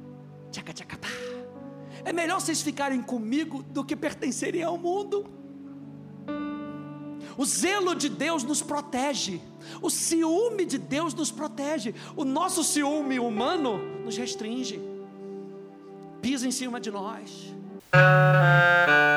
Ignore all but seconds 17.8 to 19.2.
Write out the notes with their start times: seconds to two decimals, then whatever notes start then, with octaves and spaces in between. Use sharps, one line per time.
17.93 D3 F#3
18.33 F#3
18.40 F3
18.87 D3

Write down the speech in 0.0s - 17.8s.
É melhor vocês ficarem comigo do que pertencerem ao mundo. O zelo de Deus nos protege, o ciúme de Deus nos protege, o nosso ciúme humano nos restringe. pisa em cima de nós.